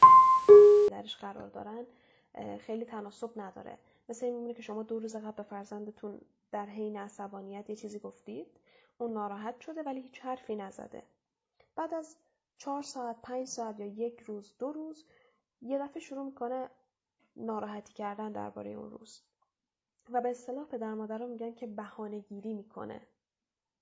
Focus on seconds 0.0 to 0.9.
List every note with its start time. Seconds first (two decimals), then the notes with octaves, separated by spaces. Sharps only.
0.03 C6
0.49 G#4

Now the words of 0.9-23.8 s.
درش قرار دارن خیلی تناسب نداره. مثل این میمونه که شما دو روز قبل به فرزندتون در حین عصبانیت یه چیزی گفتید اون ناراحت شده ولی هیچ حرفی نزده. بعد از چهار ساعت پنج ساعت یا یک روز دو روز یه دفعه شروع می‌کنه ناراحتی کردن درباره اون روز. و به اصطلاح پدر مادرها میگن که بهانه گیری می‌کنه